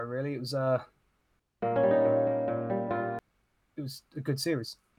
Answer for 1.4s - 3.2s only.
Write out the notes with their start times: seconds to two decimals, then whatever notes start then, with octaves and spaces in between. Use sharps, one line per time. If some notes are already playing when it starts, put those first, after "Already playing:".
1.62 A#2 A#3
1.76 C#4
1.83 G3
1.91 D#4
2.05 A#2
2.27 A#3
2.48 A#2
2.70 G3
2.91 A#2 F4